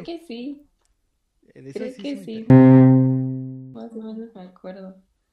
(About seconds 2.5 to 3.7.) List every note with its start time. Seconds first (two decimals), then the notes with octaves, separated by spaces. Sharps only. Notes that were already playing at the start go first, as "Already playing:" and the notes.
Already playing: C3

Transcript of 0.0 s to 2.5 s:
Creo que sí. eso Creo sí que sí, entero.